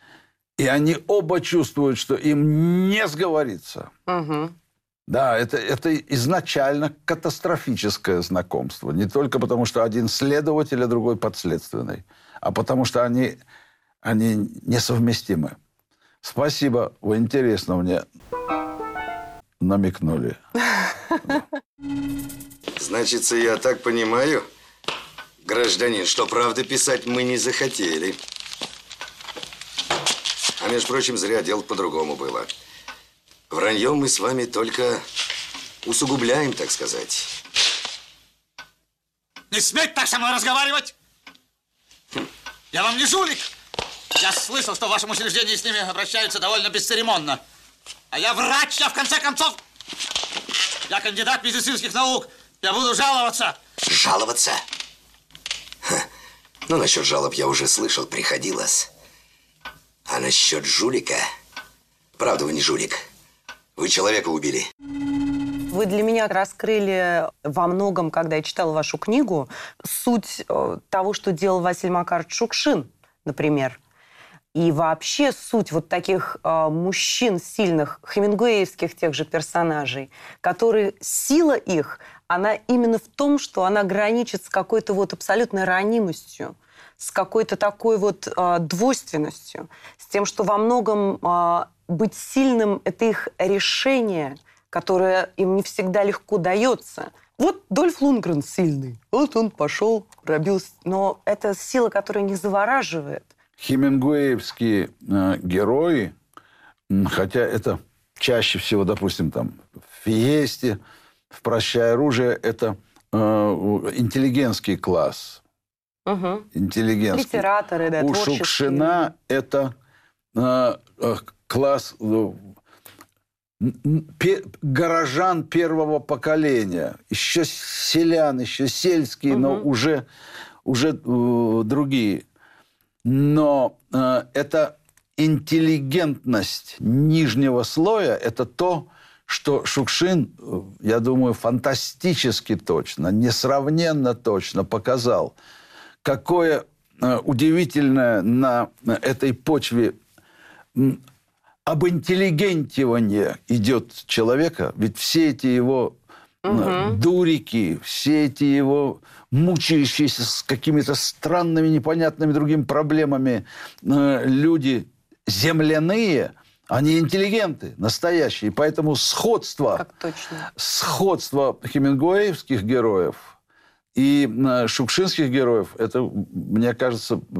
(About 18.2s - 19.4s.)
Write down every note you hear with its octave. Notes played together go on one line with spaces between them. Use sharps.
B4
D#4 E5 G5 C#6 D#6 E6
A4
F#5 A5
F5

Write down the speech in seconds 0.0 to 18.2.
И они оба чувствуют, что им не сговорится. Угу. Да, это, это изначально катастрофическое знакомство. Не только потому, что один следователь, а другой подследственный, а потому что они, они несовместимы. Спасибо, вы интересно мне